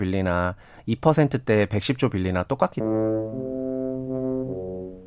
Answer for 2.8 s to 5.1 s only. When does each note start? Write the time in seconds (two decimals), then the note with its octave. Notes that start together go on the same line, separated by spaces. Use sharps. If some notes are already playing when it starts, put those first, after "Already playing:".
Already playing: A2
3.32 C3
4.08 C3
4.46 F#2